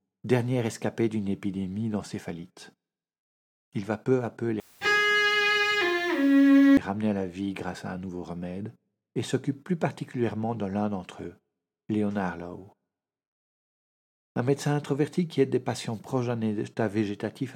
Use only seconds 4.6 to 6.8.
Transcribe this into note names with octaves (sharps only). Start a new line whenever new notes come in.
G#4
F4
C#4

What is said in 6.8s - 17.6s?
ramener à la vie grâce à un nouveau remède et s'occupe plus particulièrement de l'un d'entre eux, Léonard Lowe. Un médecin introverti qui aide des patients proches d'un état végétatif